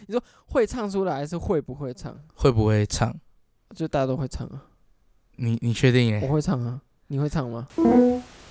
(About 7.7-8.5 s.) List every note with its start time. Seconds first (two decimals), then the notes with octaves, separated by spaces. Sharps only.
7.78 E4
7.85 A#3
7.92 B3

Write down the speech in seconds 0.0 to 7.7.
你说会唱出来，还是会不会唱？会不会唱？就大家都会唱啊。你你确定耶？我会唱啊。你会唱吗？